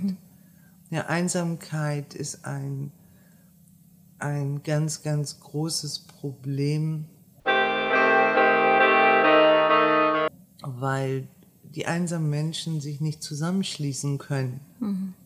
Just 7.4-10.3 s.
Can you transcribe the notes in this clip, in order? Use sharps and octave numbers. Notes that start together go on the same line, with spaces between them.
D#3 A3 C4 G4
D#3 A3 C4 G4
D#3 A3 C4 G4
D#3 A3 C4 G4
D#3 A3 D#4
D#3 A3 D#4
D#3